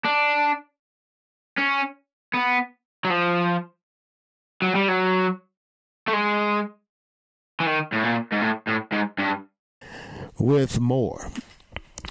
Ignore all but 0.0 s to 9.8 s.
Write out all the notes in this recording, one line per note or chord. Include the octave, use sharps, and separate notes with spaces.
D4
C#4
B3
F#3
F3
F#3
G3
F#3
A3
G#3
E3
D#3
A2
A#2
G#2
A2
A2
G#2
G2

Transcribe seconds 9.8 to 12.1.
with more